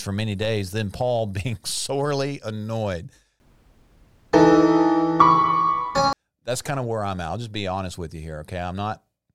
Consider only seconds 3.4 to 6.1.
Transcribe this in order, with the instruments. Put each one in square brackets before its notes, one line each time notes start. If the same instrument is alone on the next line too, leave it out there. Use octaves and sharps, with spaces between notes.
[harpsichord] E3 [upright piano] D#4 E4 A4
[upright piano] B5 C#6 D6
[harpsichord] C#4 G#5